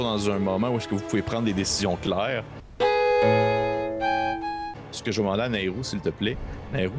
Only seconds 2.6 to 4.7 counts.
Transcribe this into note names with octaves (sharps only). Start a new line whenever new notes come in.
G#4 B4
A2
G5 G#5
G#5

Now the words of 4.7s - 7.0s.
Ce que je vais demander à Nairou, s'il te plaît, Nairou,